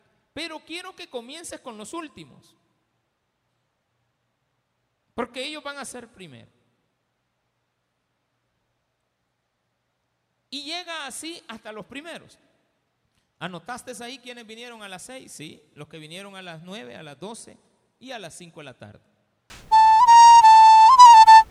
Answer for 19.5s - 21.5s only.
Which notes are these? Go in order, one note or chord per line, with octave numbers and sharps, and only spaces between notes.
A5
B5
A#5
A5
C6
B5
A#5
A5
A5